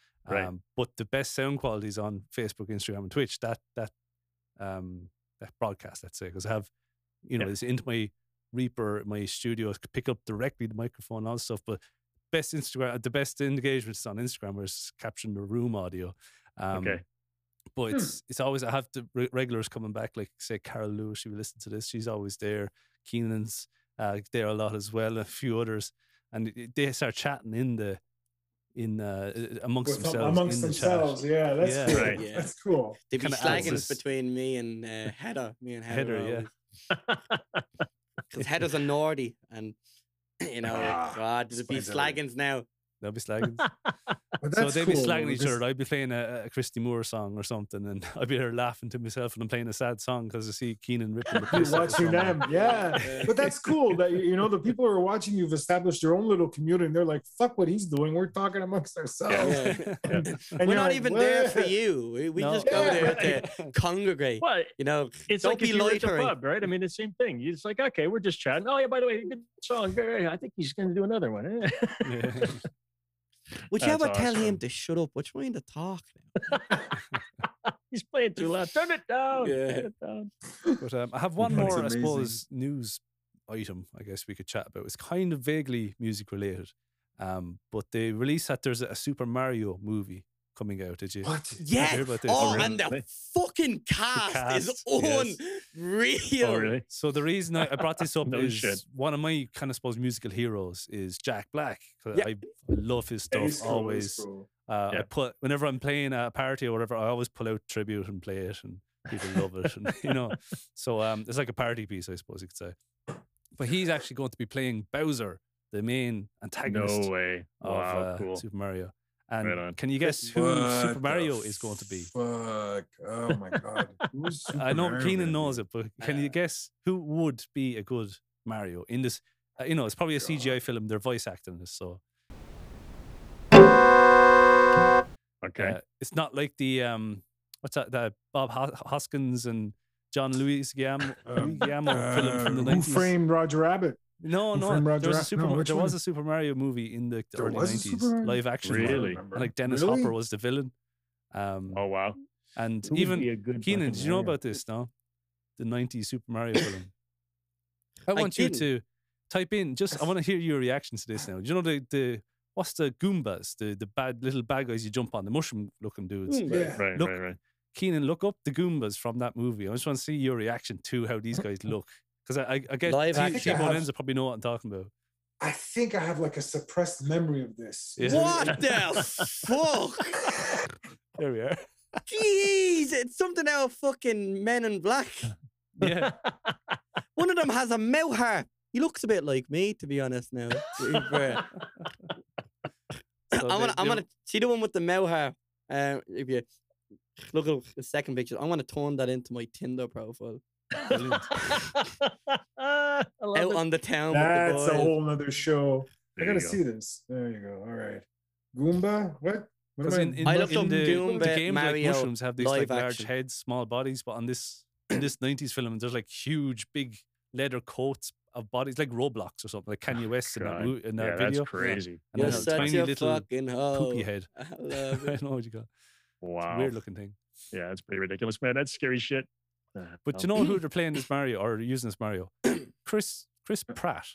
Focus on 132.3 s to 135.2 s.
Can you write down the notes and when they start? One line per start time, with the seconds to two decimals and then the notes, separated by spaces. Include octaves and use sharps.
133.52 A3 B3 C#4 F#4 G4 C5